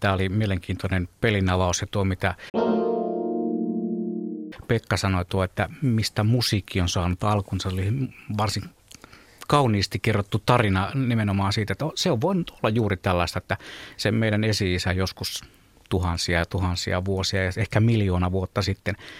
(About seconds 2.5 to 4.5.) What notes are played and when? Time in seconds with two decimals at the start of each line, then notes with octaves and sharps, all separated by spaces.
2.54 F#3 A3 A#3 D#4 F4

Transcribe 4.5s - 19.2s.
Pekka sanoi, tuo, että mistä musiikki on saanut alkunsa, oli varsin kauniisti kerrottu tarina nimenomaan siitä, että se on voinut olla juuri tällaista, että se meidän esi-isä joskus tuhansia ja tuhansia vuosia ja ehkä miljoona vuotta sitten